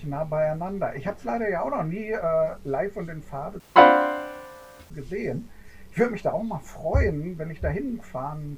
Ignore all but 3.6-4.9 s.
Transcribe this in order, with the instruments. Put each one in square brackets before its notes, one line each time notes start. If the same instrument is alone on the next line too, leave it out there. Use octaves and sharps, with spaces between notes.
[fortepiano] C4 D4 F5 F#5 B5 C6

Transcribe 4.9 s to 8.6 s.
gesehen. Ich würde mich da auch mal freuen, wenn ich da hinfahren,